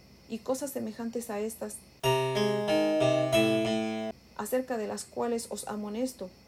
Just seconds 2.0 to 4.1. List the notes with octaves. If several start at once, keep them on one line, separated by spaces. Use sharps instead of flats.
C3 A#5
G#3
D#3
C3
A2 E5
A2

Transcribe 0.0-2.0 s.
y cosas semejantes a estas,